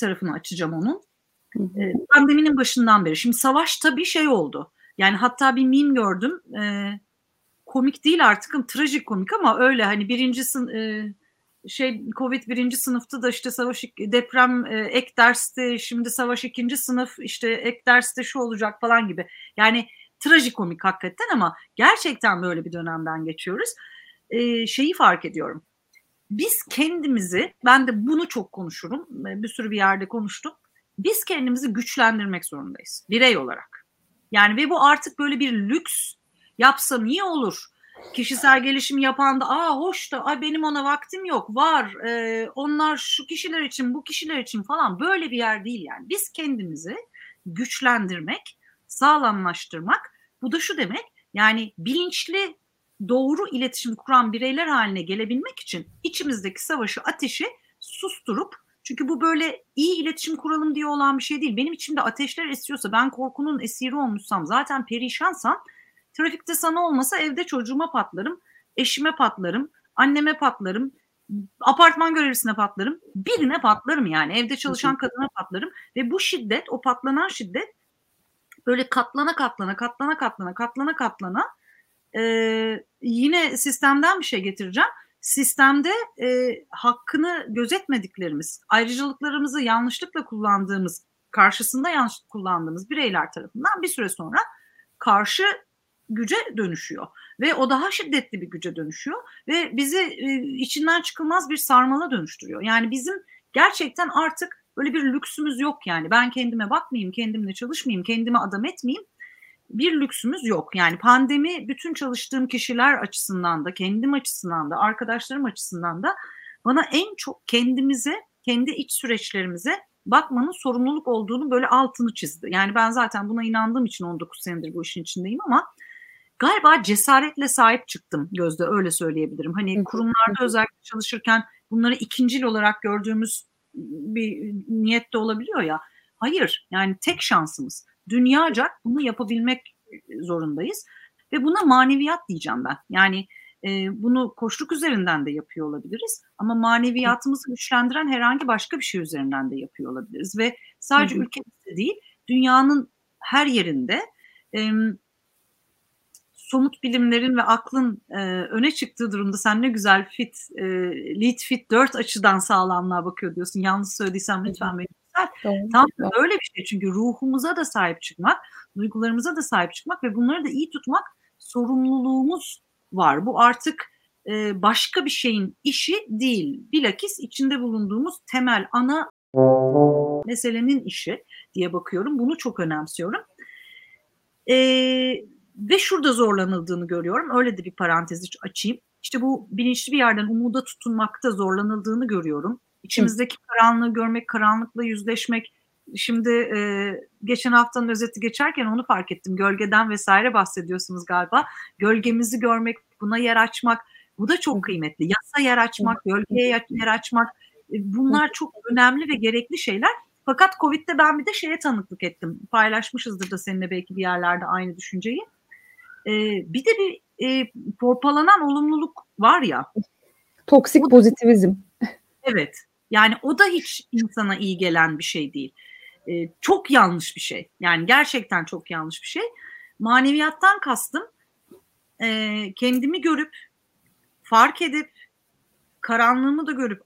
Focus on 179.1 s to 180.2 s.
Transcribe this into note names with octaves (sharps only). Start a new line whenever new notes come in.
C3
D3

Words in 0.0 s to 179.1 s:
tarafını açacağım onun. E, pandeminin başından beri. Şimdi savaş tabii şey oldu. Yani hatta bir meme gördüm. E, komik değil artık, trajik komik ama öyle hani birinci sın, e, şey Covid birinci sınıfta da işte savaş deprem e, ek derste şimdi savaş ikinci sınıf işte ek derste şu olacak falan gibi. Yani trajikomik hakikaten ama gerçekten böyle bir dönemden geçiyoruz. E, şeyi fark ediyorum. Biz kendimizi ben de bunu çok konuşurum. Bir sürü bir yerde konuştum biz kendimizi güçlendirmek zorundayız birey olarak. Yani ve bu artık böyle bir lüks yapsa niye olur? Kişisel gelişim yapan da aa hoş da ay benim ona vaktim yok var e, onlar şu kişiler için bu kişiler için falan böyle bir yer değil yani. Biz kendimizi güçlendirmek, sağlamlaştırmak bu da şu demek yani bilinçli doğru iletişim kuran bireyler haline gelebilmek için içimizdeki savaşı ateşi susturup çünkü bu böyle iyi iletişim kuralım diye olan bir şey değil. Benim içimde ateşler esiyorsa ben korkunun esiri olmuşsam zaten perişansam trafikte sana olmasa evde çocuğuma patlarım, eşime patlarım, anneme patlarım, apartman görevlisine patlarım, birine patlarım yani. Evde çalışan kadına patlarım ve bu şiddet o patlanan şiddet böyle katlana katlana katlana katlana katlana katlana e, yine sistemden bir şey getireceğim. Sistemde e, hakkını gözetmediklerimiz, ayrıcalıklarımızı yanlışlıkla kullandığımız, karşısında yanlış kullandığımız bireyler tarafından bir süre sonra karşı güce dönüşüyor ve o daha şiddetli bir güce dönüşüyor ve bizi e, içinden çıkılmaz bir sarmala dönüştürüyor. Yani bizim gerçekten artık böyle bir lüksümüz yok yani ben kendime bakmayayım, kendimle çalışmayayım, kendime adam etmeyeyim bir lüksümüz yok. Yani pandemi bütün çalıştığım kişiler açısından da, kendim açısından da, arkadaşlarım açısından da bana en çok kendimize, kendi iç süreçlerimize bakmanın sorumluluk olduğunu böyle altını çizdi. Yani ben zaten buna inandığım için 19 senedir bu işin içindeyim ama galiba cesaretle sahip çıktım Gözde öyle söyleyebilirim. Hani kurumlarda özellikle çalışırken bunları ikincil olarak gördüğümüz bir niyet de olabiliyor ya. Hayır yani tek şansımız dünyaca bunu yapabilmek zorundayız ve buna maneviyat diyeceğim ben. Yani e, bunu koşluk üzerinden de yapıyor olabiliriz ama maneviyatımızı güçlendiren herhangi başka bir şey üzerinden de yapıyor olabiliriz ve sadece ülkemizde değil dünyanın her yerinde e, somut bilimlerin ve aklın e, öne çıktığı durumda sen ne güzel fit, e, lead fit dört açıdan sağlamlığa bakıyor diyorsun. Yanlış söylediysem lütfen beni düzelt. Tam da öyle bir şey çünkü ruhumuza da sahip çıkmak, duygularımıza da sahip çıkmak ve bunları da iyi tutmak sorumluluğumuz var. Bu artık e, başka bir şeyin işi değil. Bilakis içinde bulunduğumuz temel ana